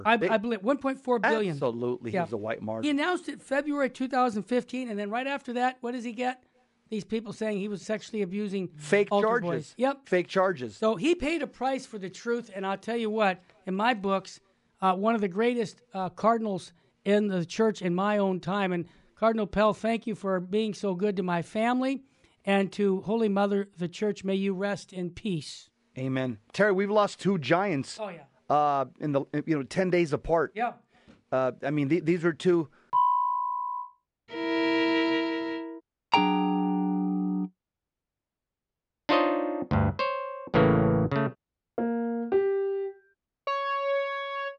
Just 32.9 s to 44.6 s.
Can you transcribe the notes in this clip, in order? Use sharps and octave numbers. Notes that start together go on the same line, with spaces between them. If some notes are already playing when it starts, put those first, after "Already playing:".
B5 C6
E4 A#4
F#3 D4 G4 G#4 G5 A#5
D4 D#4 F4 C5 C#5 D#5
D2 G2
C5 C#5
A1 A2 C#3 E3 A#3
C#3 A3
A#3
G4
C#5